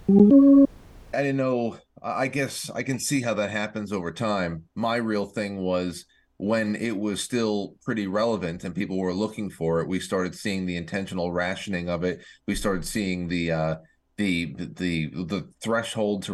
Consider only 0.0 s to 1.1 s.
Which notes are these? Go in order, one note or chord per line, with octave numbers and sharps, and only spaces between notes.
G3
G#3
C#4